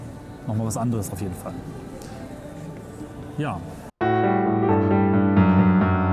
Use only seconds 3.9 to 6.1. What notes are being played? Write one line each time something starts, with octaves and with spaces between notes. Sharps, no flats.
A2 F#4
G3
A2
G4
G2 A4
G3
G2
F#2
F#2
F#2